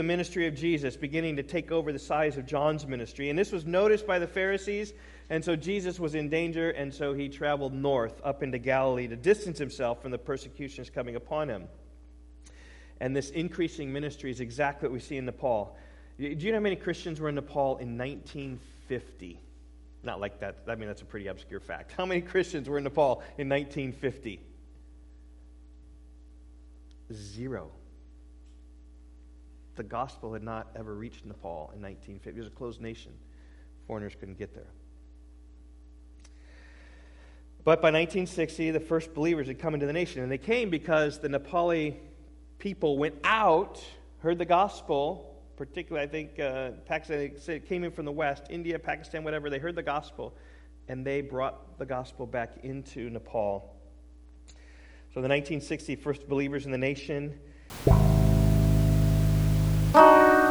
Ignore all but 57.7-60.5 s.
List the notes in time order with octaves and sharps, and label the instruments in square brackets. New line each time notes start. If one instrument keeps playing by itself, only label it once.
[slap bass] G#1 C3
[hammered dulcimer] D4 D#4 F#4